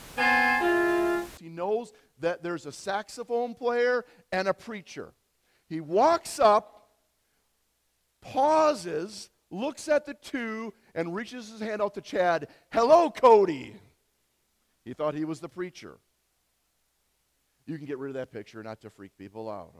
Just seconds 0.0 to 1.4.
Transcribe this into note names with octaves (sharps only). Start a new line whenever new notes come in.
B3 C4 C5 G#5 A5
G#3 E4 F4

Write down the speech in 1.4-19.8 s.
He knows that there's a saxophone player and a preacher. He walks up, pauses, looks at the two, and reaches his hand out to Chad. Hello, Cody. He thought he was the preacher. You can get rid of that picture not to freak people out.